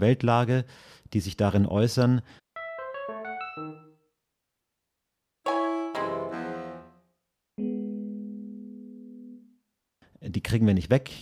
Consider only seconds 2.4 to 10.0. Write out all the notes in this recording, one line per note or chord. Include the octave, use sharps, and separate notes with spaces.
E5
C5
C#5
A3
F#5
E6
D#3
E4 C#5 G#5
F#2 C3 E3 G#3 C4 E4
E2 F3
G#3 B3